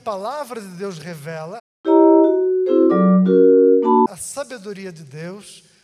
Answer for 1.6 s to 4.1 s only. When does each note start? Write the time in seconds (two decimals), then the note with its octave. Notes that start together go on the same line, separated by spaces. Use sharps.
1.85 E4 G4 C#5 D#5 A#5
2.24 F#4
2.66 C4 E4 F#4 G#4 C5
2.90 F#3 F4 A4 D5 D6
3.25 C#4 F4 F#4 A#4
3.82 A#3 D4 F#4 A5 B5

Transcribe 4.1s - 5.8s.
a sabedoria de Deus,